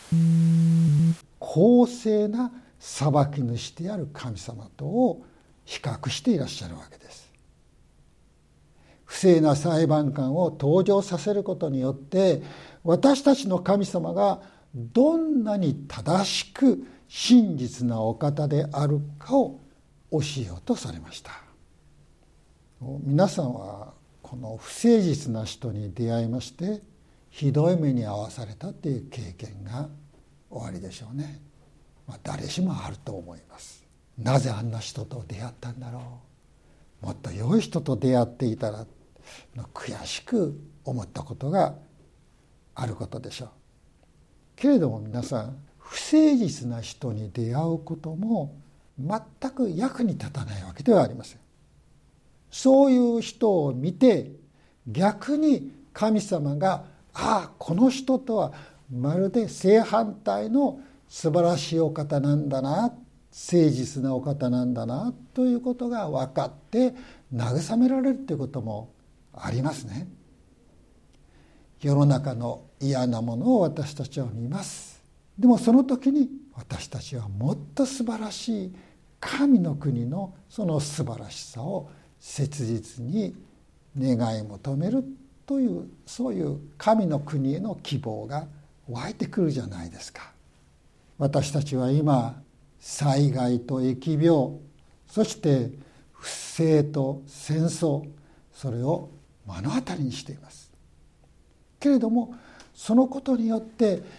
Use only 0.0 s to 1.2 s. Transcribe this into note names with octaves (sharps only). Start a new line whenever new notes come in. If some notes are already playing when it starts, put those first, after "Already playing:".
E3
D3
E3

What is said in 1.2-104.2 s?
公正な裁き主である神様とを比較していらっしゃるわけです。不正な裁判官を登場させることによって私たちの神様がどんなに正しく真実なお方であるかを教えようとされました皆さんはこの不誠実な人に出会いましてひどい目に遭わされたっていう経験がおありでしょうね、まあ、誰しもあると思います。なぜあんな人と出会ったんだろう。もっと良い人と出会っていたら悔しく思ったことがあることでしょう。けれども皆さん不誠実な人に出会うことも全く役に立たないわけではありません。そういう人を見て逆に神様がああこの人とはまるで正反対の素晴らしいお方なんだな誠実なお方なんだなということが分かって慰められるということもありますね。世の中の嫌なものを私たちは見ますでもその時に私たちはもっと素晴らしい神の国のその素晴らしさを切実に願い求めるというそういう神の国への希望が湧いてくるじゃないですか。私たちは今災害と疫病そして不正と戦争それを目の当たりにしています。けれどもそのことによって